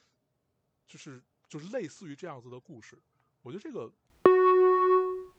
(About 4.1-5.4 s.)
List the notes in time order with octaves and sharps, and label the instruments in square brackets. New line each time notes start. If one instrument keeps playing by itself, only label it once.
[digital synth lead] F#4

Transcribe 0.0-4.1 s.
就是就是类似于这样子的故事。我觉得这个